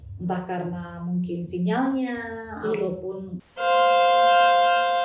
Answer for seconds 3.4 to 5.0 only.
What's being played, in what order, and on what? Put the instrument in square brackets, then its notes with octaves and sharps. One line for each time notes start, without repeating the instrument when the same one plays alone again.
[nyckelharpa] C5 F5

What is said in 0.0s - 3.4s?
Entah karena mungkin sinyalnya Hmm. ataupun